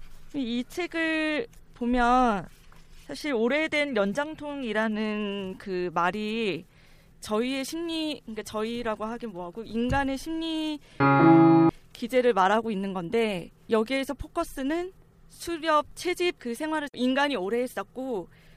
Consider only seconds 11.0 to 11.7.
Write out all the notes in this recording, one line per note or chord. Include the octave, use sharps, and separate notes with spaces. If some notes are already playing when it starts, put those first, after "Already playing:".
Already playing: C#3 G#4
E3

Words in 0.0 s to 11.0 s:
이 책을 보면 사실 오래된 연장통이라는 그 말이 저희의 심리, 그러니까 저희라고 하긴 뭐하고 인간의 심리